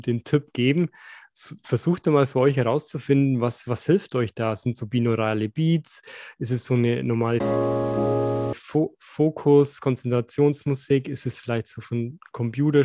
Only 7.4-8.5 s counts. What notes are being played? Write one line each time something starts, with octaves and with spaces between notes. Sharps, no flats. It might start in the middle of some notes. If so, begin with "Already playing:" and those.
Already playing: A#2 G#3 C#4 G#4
A#2 G#3 C#4 G#4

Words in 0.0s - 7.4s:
den Tipp geben, versucht mal für euch herauszufinden, was, was hilft euch da? Sind so binaurale Beats? Ist es so eine normale